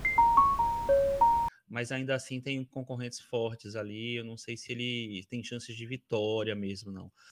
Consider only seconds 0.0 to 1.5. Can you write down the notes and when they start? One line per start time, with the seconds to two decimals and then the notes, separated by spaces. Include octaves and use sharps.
0.05 C7
0.18 A#5
0.37 C#6
0.59 A#5
0.89 C#5
1.21 A#5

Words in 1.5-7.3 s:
mas ainda assim tem concorrentes fortes ali. Eu não sei se ele tem chances de vitória mesmo, não.